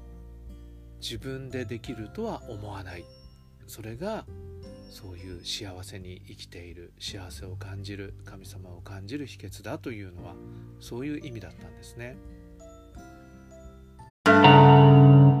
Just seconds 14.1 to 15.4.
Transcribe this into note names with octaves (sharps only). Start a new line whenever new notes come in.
G2 A3
C#3 F#5 A#5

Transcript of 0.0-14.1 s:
自分でできるとは思わない。それがそういう幸せに生きている幸せを感じる神様を感じる秘訣だというのはそういう意味だったんですね。